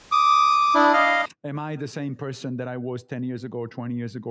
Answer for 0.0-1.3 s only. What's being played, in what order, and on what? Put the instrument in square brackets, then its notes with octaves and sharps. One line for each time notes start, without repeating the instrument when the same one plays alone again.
[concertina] D6 D#6
D4 E4
D#5 F5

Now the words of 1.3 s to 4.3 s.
am i the same person that i was 10 years ago or 20 years ago